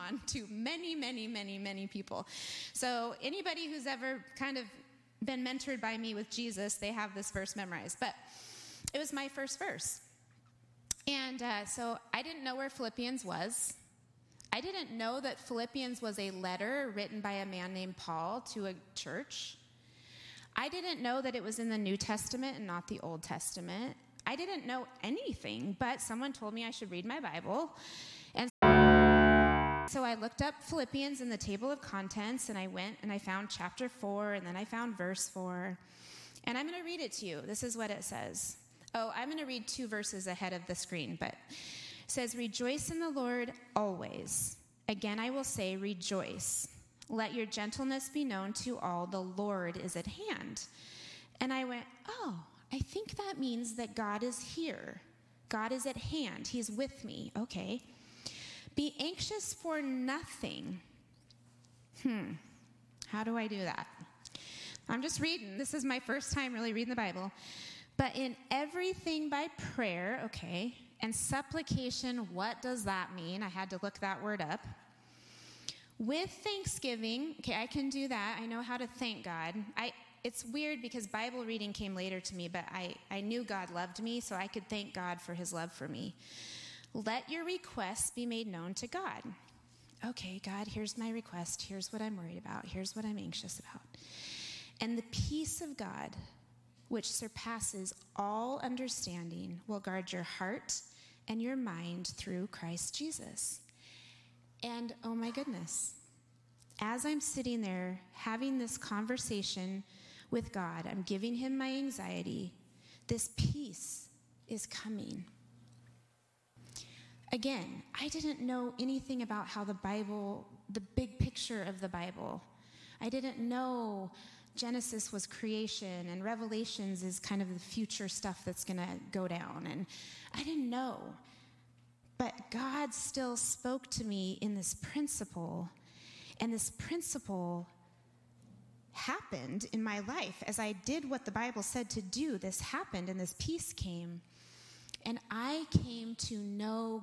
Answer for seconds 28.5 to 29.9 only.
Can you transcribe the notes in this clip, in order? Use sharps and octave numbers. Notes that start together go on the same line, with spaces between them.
D2